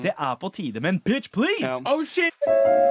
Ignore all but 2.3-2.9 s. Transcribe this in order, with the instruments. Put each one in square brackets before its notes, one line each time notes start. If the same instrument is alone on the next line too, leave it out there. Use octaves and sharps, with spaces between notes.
[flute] D5
[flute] C#5 [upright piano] E5
[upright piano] F5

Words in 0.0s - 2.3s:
Det er på tide med en pitch, please! Ja. Oh shit!